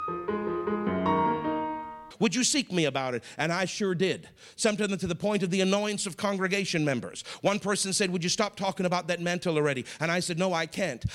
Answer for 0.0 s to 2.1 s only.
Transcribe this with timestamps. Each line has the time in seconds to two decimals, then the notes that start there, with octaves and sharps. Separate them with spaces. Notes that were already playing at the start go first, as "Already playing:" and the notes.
Already playing: D#6
0.08 F3
0.28 G#3
0.47 F3
0.67 G#3
0.87 F#2
1.06 D#3 A#5 C#6
1.25 A#3
1.44 D#4